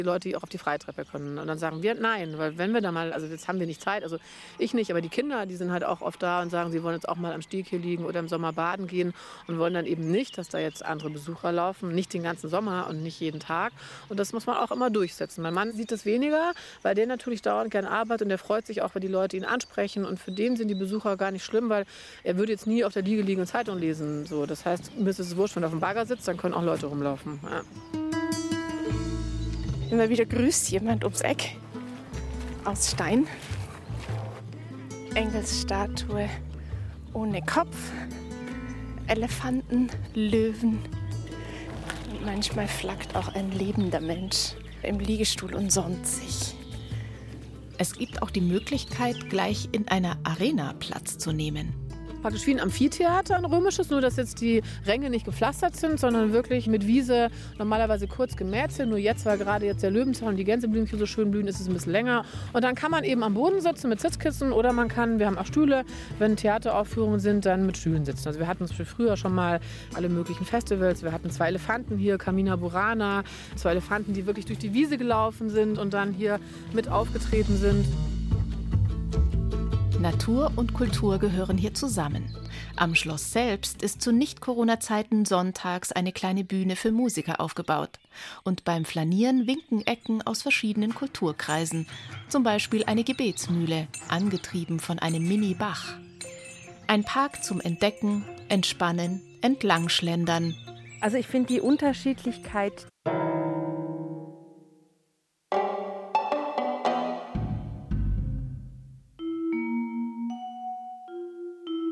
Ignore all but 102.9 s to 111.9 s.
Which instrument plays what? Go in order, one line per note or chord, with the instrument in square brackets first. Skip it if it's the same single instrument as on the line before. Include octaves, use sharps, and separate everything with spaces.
[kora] D#3 E3 F#3
[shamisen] G3 G#3 G4
A5
D4
B3
F3 B3 D#5
[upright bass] A1
C#2
G1
C2
[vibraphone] E4
A#3
F#5
F4
E4